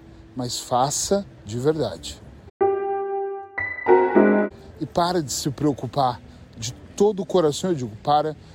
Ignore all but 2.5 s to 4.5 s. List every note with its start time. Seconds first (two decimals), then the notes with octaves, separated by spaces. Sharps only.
2.61 G4
3.58 B6
3.86 C4 F#4 A#4 G#5 A#5
4.15 G#3 C4 D4 E4 G#4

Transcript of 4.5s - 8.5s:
E para de se preocupar de todo o coração, eu digo, para